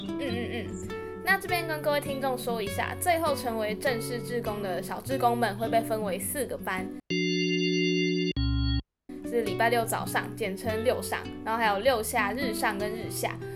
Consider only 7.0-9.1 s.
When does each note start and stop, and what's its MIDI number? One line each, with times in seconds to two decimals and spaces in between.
7.10 8.31 53
7.10 8.31 62
7.10 8.31 66
8.37 8.79 36
8.37 8.79 46
8.37 8.79 61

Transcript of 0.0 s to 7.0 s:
嗯嗯嗯。那这边跟各位听众说一下，最后成为正式志工的小志工们会被分为四个班，